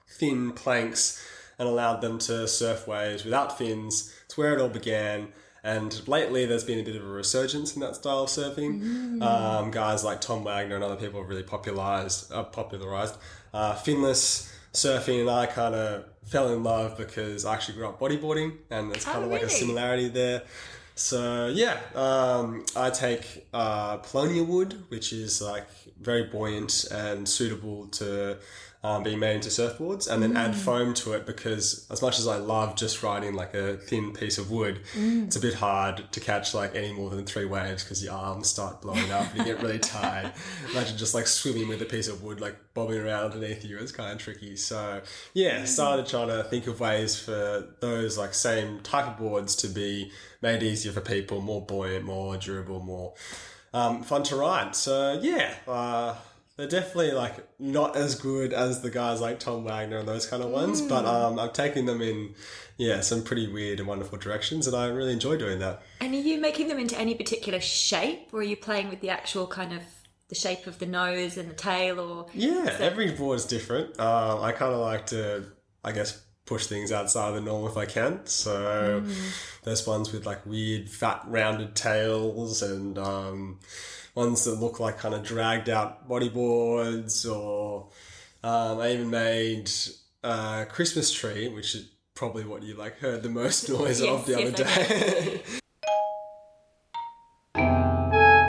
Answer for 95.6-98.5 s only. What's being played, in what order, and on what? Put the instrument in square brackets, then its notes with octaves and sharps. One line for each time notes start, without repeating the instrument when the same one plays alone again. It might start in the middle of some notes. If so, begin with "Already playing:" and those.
[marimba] D#5 G#5
A#5
[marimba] F2 B3 [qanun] C3 D#3 G#3
[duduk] A4 [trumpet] G#5